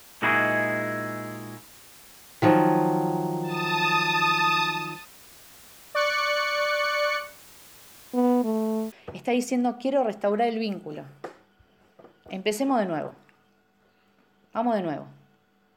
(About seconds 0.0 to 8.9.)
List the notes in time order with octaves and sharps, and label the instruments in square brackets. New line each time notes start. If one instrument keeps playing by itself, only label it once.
[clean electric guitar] A#2 G#3 D#4 E4 F#4 G#4
[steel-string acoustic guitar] D#3 F3 F#3
[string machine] A5 D#6
[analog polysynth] D5 C#6 F#6 C#7
[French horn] B3
A3